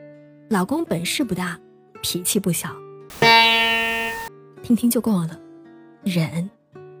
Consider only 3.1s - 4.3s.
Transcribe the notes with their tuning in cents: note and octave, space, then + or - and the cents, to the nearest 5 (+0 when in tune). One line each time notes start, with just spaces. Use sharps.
A#3 -40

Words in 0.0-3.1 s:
老公本事不大，脾气不小，